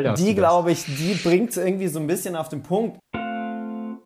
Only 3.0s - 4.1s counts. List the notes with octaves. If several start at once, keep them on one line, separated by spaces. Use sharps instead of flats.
A3 C4 F4 F5 F#5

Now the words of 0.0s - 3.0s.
darfst die glaube ich, die bringt es irgendwie so ein bisschen auf den Punkt.